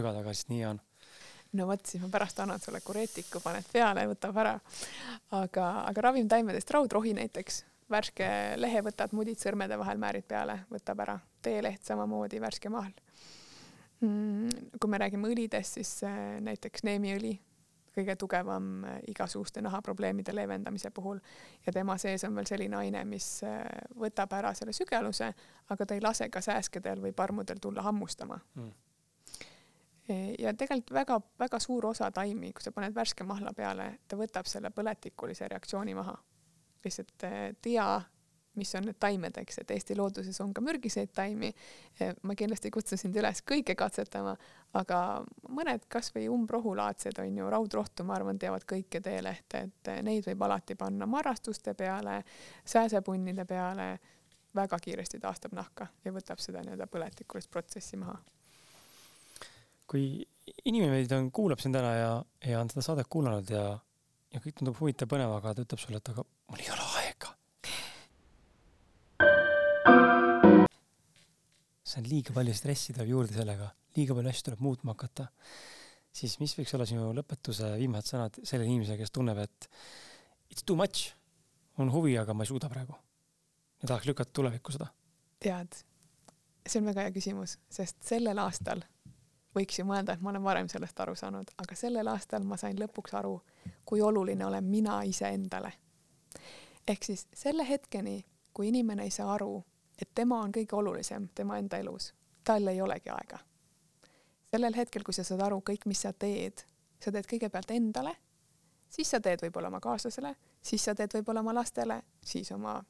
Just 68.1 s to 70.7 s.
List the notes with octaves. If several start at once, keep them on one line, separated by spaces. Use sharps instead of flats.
D5 G6
B3 F4 D6 E6 F6 G6
G#2 F#3 B4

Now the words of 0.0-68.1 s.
sügada, aga lihtsalt nii on. no vot, siis ma pärast annan sulle kureetiku, paned peale, võtab ära. aga, aga ravimtaimedest raudrohi näiteks, värske lehe võtad, mudid sõrmede vahel, määrid peale, võtab ära. teeleht samamoodi, värske mahl kui me räägime õlidest, siis äh, näiteks neemiõli, kõige tugevam äh, igasuguste nahaprobleemide leevendamise puhul ja tema sees on veel selline aine, mis äh, võtab ära selle sügeluse, aga ta ei lase ka sääskedel või parmudel tulla hammustama mm. ja tegelikult väga-väga suur osa taimi, kui sa paned värske mahla peale, ta võtab selle põletikulise reaktsiooni maha. lihtsalt tea mis on need taimed, eks, et Eesti looduses on ka mürgiseid taimi. ma kindlasti kutsun sind üles kõike katsetama, aga mõned kasvõi umbrohulaadsed on ju, raudrohtu, ma arvan, teavad kõike teelehte, et neid võib alati panna marrastuste peale, sääsepunnide peale. väga kiiresti taastab nahka ja võtab seda nii-öelda põletikulist protsessi maha. kui inimene kuulab sind ära ja, ja on seda saadet kuulanud ja, ja kõik tundub huvitav, põnev, aga ta ütleb sulle, et aga mul ei ole